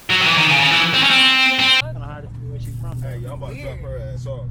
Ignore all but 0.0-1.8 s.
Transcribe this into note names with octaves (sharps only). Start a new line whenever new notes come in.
F#3
D#3
E3
D#3
C#3
C#3
E3
C4
C#4
C4
C4